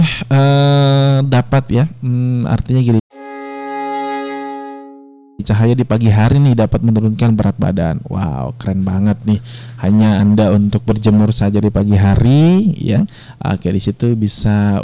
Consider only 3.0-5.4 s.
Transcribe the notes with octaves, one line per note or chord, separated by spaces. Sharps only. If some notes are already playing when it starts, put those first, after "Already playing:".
C#4 G#4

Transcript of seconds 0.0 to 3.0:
uh, dapat ya. Hmm, artinya gini,